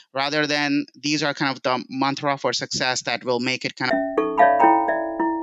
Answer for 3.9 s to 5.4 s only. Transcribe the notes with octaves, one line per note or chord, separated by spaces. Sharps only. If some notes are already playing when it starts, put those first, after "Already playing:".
C#4 E5
D#4 A4 C#6
C#5 D5 E5 F5 A5 B5
E4 A4 C#5 G5 A#5 B5
D5 E5
E4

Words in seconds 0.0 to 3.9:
rather than these are kind of the mantra for success that will make it kind